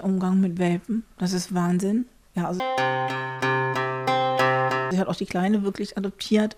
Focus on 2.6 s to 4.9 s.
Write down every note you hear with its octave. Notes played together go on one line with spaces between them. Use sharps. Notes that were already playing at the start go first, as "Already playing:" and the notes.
Already playing: C4
C3
C3
C3
C3
C4
C3
C3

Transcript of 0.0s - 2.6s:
Umgang mit Welpen. Das ist Wahnsinn. Ja, also